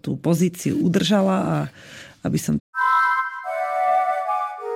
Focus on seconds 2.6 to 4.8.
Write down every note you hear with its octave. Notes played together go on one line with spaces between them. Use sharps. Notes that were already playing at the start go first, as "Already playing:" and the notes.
B5 C6 E6 G6
D5 E5 F#5 D6
F#5 G#5 D6
G#4 A#4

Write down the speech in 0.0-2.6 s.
tú pozíciu udržala a aby som